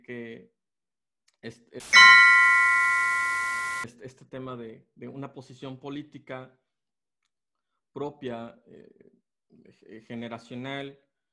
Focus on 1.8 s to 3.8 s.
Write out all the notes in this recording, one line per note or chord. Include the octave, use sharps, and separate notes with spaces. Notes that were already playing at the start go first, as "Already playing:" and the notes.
C6 F6 A#6 B6 C#7